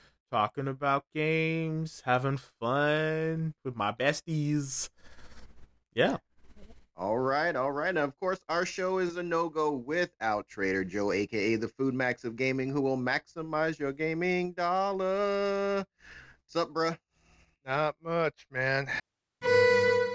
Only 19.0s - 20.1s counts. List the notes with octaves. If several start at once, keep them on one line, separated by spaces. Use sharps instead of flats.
A#4 B4